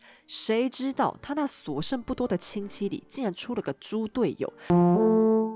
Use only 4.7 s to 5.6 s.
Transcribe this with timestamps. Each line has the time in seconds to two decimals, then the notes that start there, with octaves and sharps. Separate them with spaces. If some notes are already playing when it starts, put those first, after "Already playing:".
Already playing: F3
4.97 A3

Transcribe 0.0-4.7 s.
谁知道他那所剩不多的亲戚里竟然出了个猪队友，